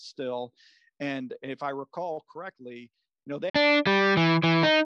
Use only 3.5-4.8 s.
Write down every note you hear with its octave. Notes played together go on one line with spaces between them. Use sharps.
D4
G3
E3
E3
D#4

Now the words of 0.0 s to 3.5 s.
still. And if I recall correctly, you know, they